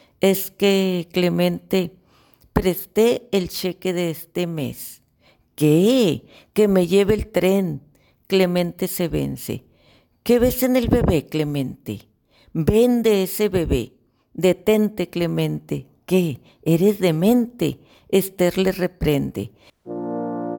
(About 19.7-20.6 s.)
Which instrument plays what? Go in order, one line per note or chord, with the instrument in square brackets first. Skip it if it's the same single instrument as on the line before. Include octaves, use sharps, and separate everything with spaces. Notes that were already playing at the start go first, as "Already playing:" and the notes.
[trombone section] A#2 F3 A#3 D4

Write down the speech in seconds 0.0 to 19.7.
Es que, Clemente, presté el cheque de este mes. ¿Qué? Que me lleve el tren. Clemente se vence. ¿Qué ves en el bebé, Clemente? Vende ese bebé. Detente, Clemente. ¿Qué? ¿Eres demente? Esther le reprende.